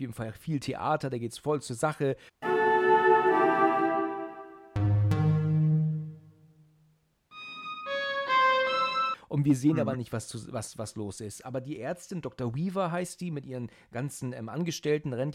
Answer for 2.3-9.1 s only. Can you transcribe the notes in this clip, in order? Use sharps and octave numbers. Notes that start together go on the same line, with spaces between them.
F#4 A4
E4 G4
G#2
D#3
D#6
C#5
C5
E6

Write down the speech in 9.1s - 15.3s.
und wir sehen mhm. aber nicht, was, zu, was, was los ist. Aber die Ärztin, Dr. Weaver heißt die, mit ihren ganzen ähm, Angestellten, rennt